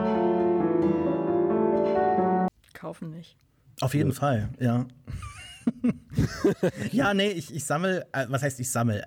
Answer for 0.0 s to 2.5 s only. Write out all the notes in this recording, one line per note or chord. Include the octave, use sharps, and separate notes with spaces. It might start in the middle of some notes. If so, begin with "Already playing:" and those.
Already playing: F#3 A3
F4
F4
E3
E3 G3
C#4
F4
A3
D4
F#4
F#3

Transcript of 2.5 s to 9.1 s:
Kaufen nicht. Auf jeden ja. Fall, ja. ja, nee, ich, ich sammle, äh, was heißt ich sammle?